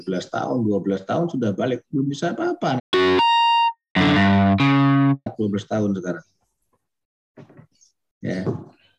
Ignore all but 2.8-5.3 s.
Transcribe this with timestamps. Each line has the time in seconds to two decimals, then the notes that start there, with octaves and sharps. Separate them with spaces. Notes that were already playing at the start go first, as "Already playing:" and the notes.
2.94 C#4 F#4
3.19 A#5
3.96 F#2 D3
4.16 G2
4.60 C#3